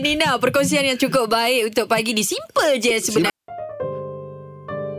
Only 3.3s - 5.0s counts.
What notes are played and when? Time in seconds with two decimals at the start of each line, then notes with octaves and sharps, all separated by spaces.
3.48 F5
3.58 D#5
3.69 D5
3.80 G2 D3 G#3 C5
4.68 G2 D3 G#3 D5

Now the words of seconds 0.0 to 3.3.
Nina, perkongsian yang cukup baik untuk pagi ni. Simple je sebenarnya.